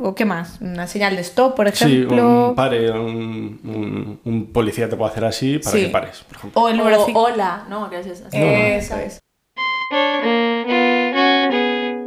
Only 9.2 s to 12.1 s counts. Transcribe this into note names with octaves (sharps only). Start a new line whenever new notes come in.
C6
D4 C#5
A#3
B3 F4
C#4 F#4
B3 G#4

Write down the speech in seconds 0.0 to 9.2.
¿O qué más? Una señal de stop, por Sí, ejemplo. un pare, un, un- un policía te puede hacer así para Sí. que pares, por ejemplo. O el número O 5. hola, ¿no? Que es. Eso es.